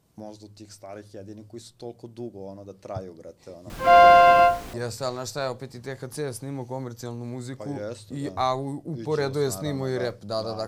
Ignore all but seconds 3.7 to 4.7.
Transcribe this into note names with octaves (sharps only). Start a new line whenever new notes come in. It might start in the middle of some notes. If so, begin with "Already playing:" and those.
C5 F5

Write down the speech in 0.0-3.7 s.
možda u tih starih jedini koji su toliko dugo, ono, da traju, brate, ono.